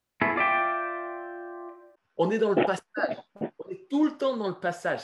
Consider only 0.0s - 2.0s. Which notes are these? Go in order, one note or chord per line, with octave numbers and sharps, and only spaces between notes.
A3 B3 E4 G#4
F4 D5 E5 G5